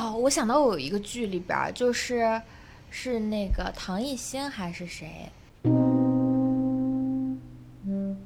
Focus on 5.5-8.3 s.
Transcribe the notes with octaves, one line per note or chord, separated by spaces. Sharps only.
B2 C4 D#4
G3